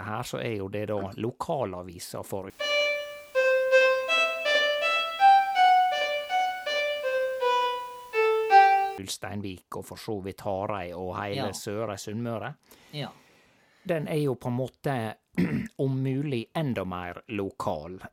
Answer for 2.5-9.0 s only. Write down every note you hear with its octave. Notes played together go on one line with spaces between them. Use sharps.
D5
C5
C5
E5
D5
E5
G5
F#5
D5
F#5
D5
C5
B4
A4
G4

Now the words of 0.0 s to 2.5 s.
her, så er jo det da lokalavisa for